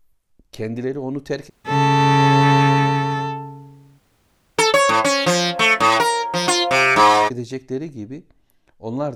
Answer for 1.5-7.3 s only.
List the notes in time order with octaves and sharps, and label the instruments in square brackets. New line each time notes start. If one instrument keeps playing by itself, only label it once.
[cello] C#3 A4
[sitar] A4
C#5
A2
C#4
F3
A3
A2
A#4
F3
F4
C3
G#2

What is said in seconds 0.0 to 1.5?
kendileri onu terk